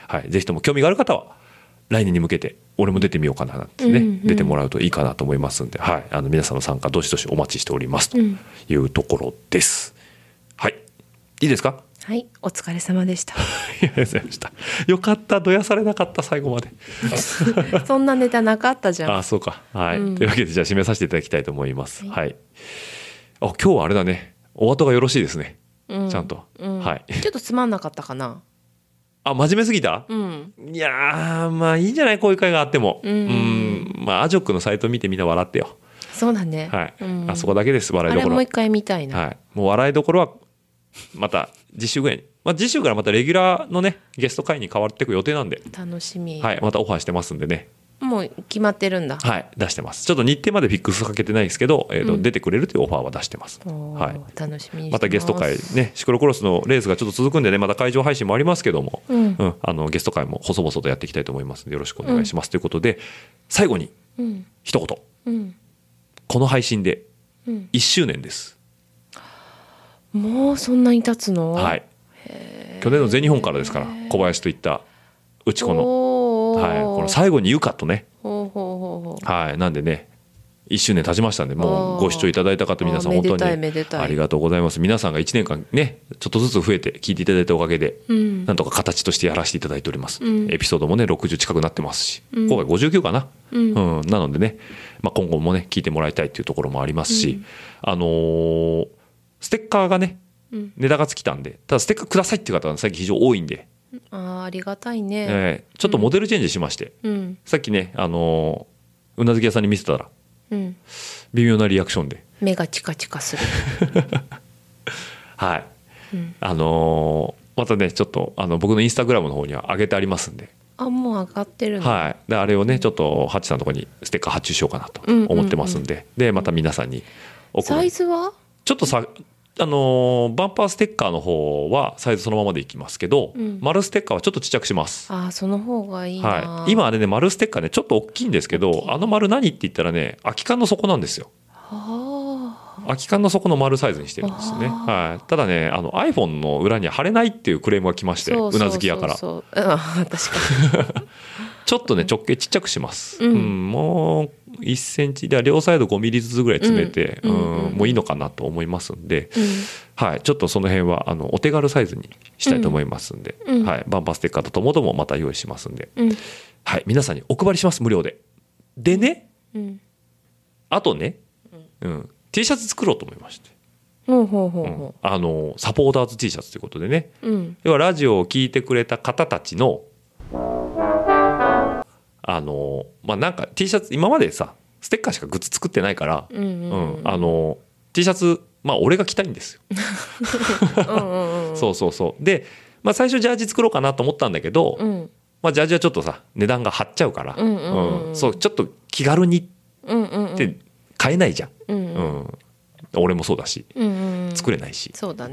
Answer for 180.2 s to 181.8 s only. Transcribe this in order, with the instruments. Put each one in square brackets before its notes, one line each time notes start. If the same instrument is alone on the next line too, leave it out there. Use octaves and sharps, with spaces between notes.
[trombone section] B1
G#2 G#3 A3 E4
D3 G4
E2 A#2 A3 B3 C#4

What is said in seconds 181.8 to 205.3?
あの、まあ、なんか T シャツ、今までさ、ステッカーしかグッズ作ってないから、うんうんうん。あの T シャツまあ俺が着たいんですよ、うんうんうん そうそうそう。で、まあ、最初ジャージ作ろうかなと思ったんだけど、うん。まあ、ジャージはちょっとさ値段が張っちゃうから、うんうんうんうん。そうちょっと気軽にっうんうんうん。て買えないじゃん、うん俺もそうだしうんうん作れないし、そうだうん。